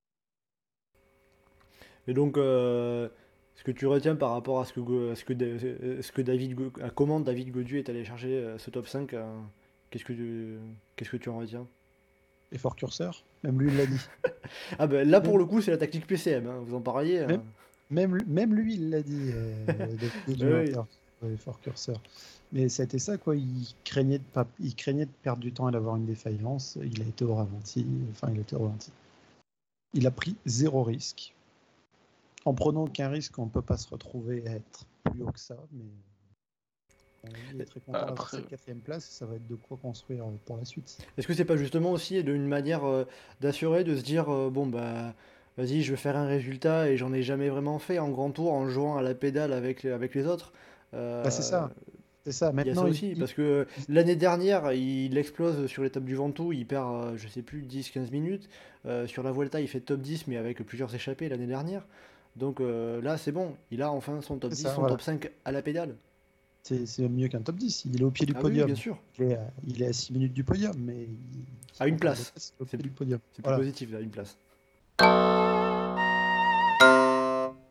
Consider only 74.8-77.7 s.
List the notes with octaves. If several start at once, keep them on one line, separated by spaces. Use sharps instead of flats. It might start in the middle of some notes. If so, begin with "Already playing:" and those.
B1 A4 A5 G6
A#5
C3 F6 C7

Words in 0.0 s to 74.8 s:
Et donc, euh, ce que tu retiens par rapport à ce que, Go- à ce que, Da- ce que David, à comment David Godu est allé chercher ce top 5, euh, qu'est-ce que tu, qu'est-ce que tu en retiens? Effort curseur, même lui il l'a dit. Ah ben là pour le coup c'est la tactique PCM, hein, vous en parliez. hein. Même- lui il l'a dit. euh, Oui. Ouais, Effort curseur. Mais ça a été ça quoi. Il craignait de pas, il craignait de perdre du temps et d'avoir une défaillance. Il a été au ralenti. Enfin, il a été au ralenti. Il a pris zéro risque. En prenant aucun risque, on ne peut pas se retrouver à être plus haut que ça. Mais on est très content d'avoir Après- cette quatrième place. Ça va être de quoi construire euh, pour la suite. Est-ce que c'est pas justement aussi une manière euh, d'assurer, de se dire euh, bon bah vas-y je vais faire un résultat et j'en ai jamais vraiment fait en grand tour en jouant à la pédale avec les, avec les autres. Euh, Bah, c'est ça. C'est ça. Il y a Maintenant, ça il- aussi, il- parce que l'année dernière, il explose sur l'étape du Ventoux, il perd, je sais plus, 10-15 minutes. Euh, sur la Vuelta, il fait top 10, mais avec plusieurs échappées l'année dernière. Donc euh, là, c'est bon, il a enfin son top C'est 10, ça, son voilà. top 5 à la pédale. C'est c'est mieux qu'un top 10. Il est au pied du Ah oui, podium. bien sûr, il, est à, il est à 6 minutes du podium, mais. il- À une place. c'est Au C'est- pied du podium. c'est plus Voilà. positif, là, une place.